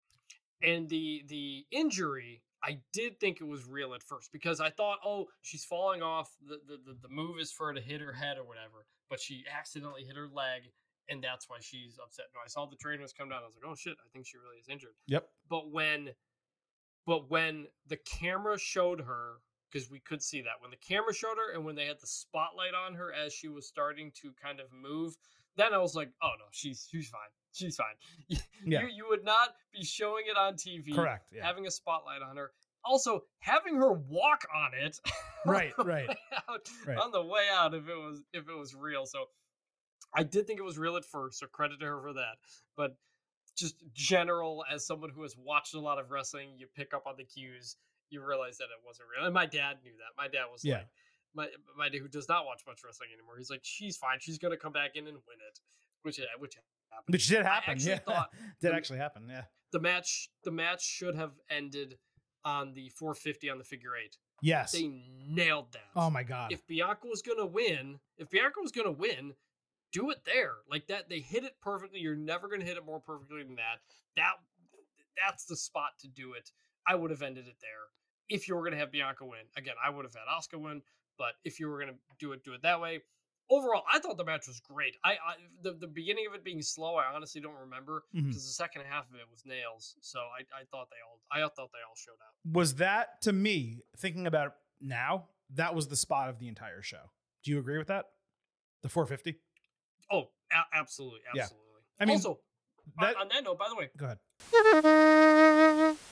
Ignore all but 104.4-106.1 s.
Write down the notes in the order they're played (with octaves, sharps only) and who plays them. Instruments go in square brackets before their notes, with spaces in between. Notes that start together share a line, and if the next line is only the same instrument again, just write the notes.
[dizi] A#4
G#4
A4
D#4
D#4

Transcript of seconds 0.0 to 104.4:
and the the injury i did think it was real at first because i thought oh she's falling off the the, the, the move is for her to hit her head or whatever but she accidentally hit her leg and that's why she's upset. No i saw the trainers come down i was like oh shit i think she really is injured. Yep. but when but when the camera showed her because we could see that when the camera showed her and when they had the spotlight on her as she was starting to kind of move then i was like oh no she's she's fine she's fine. You, Yeah. you, you would not be showing it on TV. Correct. Yeah. Having a spotlight on her. Also, having her walk on it. Right, right, out, right. On the way out, if it was if it was real. So I did think it was real at first, so credit to her for that. But just general, as someone who has watched a lot of wrestling, you pick up on the cues. You realize that it wasn't real. And my dad knew that. My dad was Yeah. like, my my dad who does not watch much wrestling anymore. He's like, she's fine. She's gonna come back in and win it, which which happened. Which did I happen. actually Yeah. thought did the- actually happen. Yeah. the match the match should have ended on the 450 on the figure eight. Yes. They nailed that. Oh my god. If Bianca was gonna win, if Bianca was gonna win, do it there like that. They hit it perfectly. You're never gonna hit it more perfectly than that. That that's the spot to do it. I would have ended it there. If you were gonna have Bianca win, again, I would have had Asuka win. But if you were gonna do it, do it that way. Overall, I thought the match was great. I, I the, the beginning of it being slow, I honestly don't remember mm-hmm. because the second half of it was nails. So I, I thought they all I thought they all showed up. was that to me thinking about it now that was the spot of the entire show do you agree with that the 450 Oh, a- absolutely, Yeah. absolutely. I mean, also that on, that note, by the way, go ahead